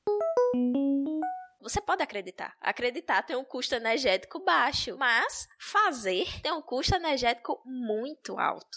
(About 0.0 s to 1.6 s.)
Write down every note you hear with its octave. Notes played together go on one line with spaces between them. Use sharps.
G#4
E5
B4
B3
C#4
D#4
F#5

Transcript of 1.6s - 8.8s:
Você pode acreditar. Acreditar tem um custo energético baixo, mas fazer tem um custo energético muito alto.